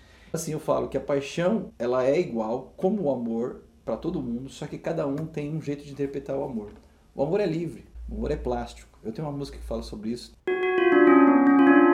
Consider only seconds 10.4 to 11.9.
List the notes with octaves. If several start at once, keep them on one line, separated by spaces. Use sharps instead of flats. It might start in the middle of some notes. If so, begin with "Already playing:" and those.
F#4
F#4
F4
D4
C#4
B3
C#4
F4
D4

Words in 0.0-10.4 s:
Assim eu falo que a paixão ela é igual como o amor para todo mundo, só que cada um tem um jeito de interpretar o amor. O amor é livre, o amor é plástico. Eu tenho uma música que fala sobre isso.